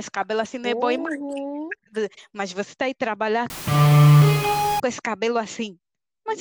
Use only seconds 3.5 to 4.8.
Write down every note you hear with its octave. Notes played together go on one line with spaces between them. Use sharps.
D3
G#4
G#5